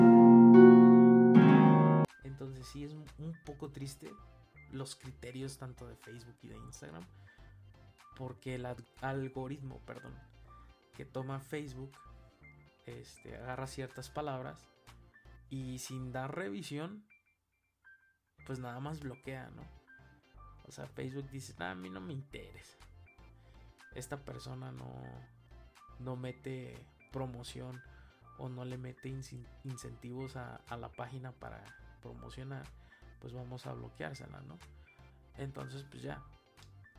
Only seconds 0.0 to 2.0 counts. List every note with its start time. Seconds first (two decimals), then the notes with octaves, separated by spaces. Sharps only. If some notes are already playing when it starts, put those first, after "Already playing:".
Already playing: C3 F3 A#3 F4
0.54 F#4
1.34 D#3 G#3 C#4
1.41 C4
1.48 C#4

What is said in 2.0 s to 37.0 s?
Entonces sí es un poco triste los criterios tanto de Facebook y de Instagram, porque el algoritmo, perdón, que toma Facebook este, agarra ciertas palabras y sin dar revisión, pues nada más bloquea, ¿no? O sea, Facebook dice, a mí no me interesa esta persona no, no mete promoción o no le mete incentivos a, la página para promocionar, pues vamos a bloqueársela, ¿no? Entonces, pues ya,